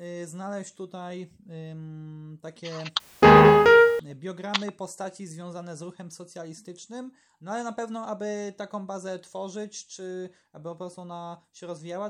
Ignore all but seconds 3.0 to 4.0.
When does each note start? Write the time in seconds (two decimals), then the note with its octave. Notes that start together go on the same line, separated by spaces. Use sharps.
3.22 D#2 D#3 G#3 B3 G#4
3.45 G#4
3.66 A#4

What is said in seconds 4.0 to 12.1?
biogramy postaci związane z ruchem socjalistycznym, no ale na pewno, aby taką bazę tworzyć, czy aby po prostu ona się rozwijała,